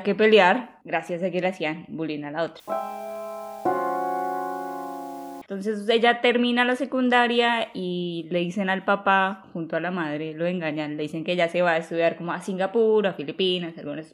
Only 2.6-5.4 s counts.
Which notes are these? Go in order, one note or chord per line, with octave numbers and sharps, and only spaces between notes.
G#3 E5 G5
F3 C#4 F4 F#4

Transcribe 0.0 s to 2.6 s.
que pelear gracias a que le hacían bullying a la otra.